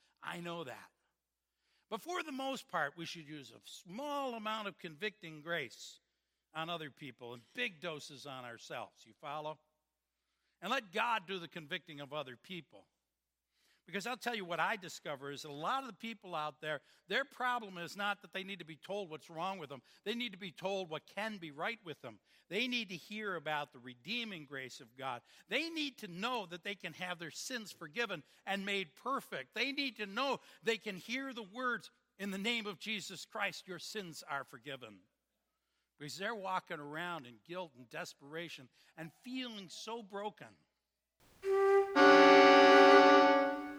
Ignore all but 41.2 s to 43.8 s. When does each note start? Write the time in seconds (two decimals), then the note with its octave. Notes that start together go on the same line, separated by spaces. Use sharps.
41.44 G4
41.97 C#4 D4 G4 F#5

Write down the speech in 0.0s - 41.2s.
I know that. But for the most part, we should use a small amount of convicting grace on other people and big doses on ourselves. You follow? and let God do the convicting of other people. Because I'll tell you what I discover is that a lot of the people out there, their problem is not that they need to be told what's wrong with them. They need to be told what can be right with them. They need to hear about the redeeming grace of God. They need to know that they can have their sins forgiven and made perfect. They need to know they can hear the words, in the name of Jesus Christ, your sins are forgiven. Because they're walking around in guilt and desperation and feeling so broken,